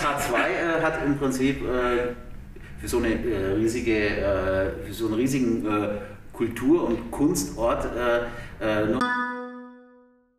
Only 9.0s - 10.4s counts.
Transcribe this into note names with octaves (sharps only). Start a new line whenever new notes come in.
B3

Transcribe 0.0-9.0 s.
H2 äh, hat im Prinzip äh, für so eine äh, riesige, für so einen riesigen Kultur- und Kunstort nur